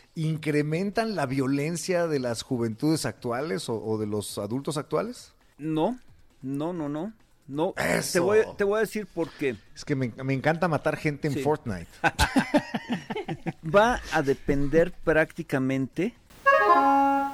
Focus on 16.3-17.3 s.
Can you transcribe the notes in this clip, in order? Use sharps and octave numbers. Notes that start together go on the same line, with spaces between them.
C#5
D#5
G#4
F4
C#4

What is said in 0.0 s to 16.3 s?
incrementan la violencia de las juventudes actuales o, de los adultos actuales? No, no, no, no. No, Te, voy, te voy a decir por qué. Es que me, encanta matar gente en Fortnite. Va a depender prácticamente